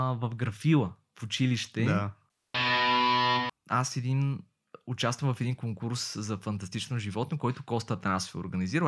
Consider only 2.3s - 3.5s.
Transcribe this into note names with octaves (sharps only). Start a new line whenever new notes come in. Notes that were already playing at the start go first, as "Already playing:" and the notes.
B2